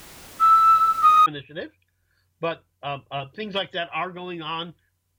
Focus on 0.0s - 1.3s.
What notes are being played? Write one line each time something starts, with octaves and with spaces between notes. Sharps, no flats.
E6
D#6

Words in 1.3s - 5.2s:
initiative. But uh, uh, things like that are going on